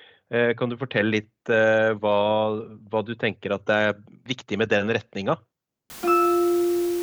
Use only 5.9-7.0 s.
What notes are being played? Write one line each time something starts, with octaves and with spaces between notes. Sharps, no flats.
F4 E6